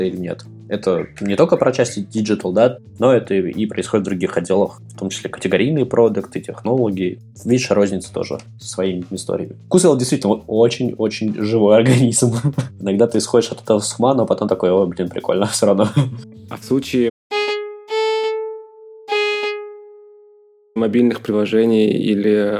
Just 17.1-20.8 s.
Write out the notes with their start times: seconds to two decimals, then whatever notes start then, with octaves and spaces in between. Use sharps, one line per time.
17.32 G#4
17.90 A4
19.10 G#4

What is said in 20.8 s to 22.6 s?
мобильных приложений или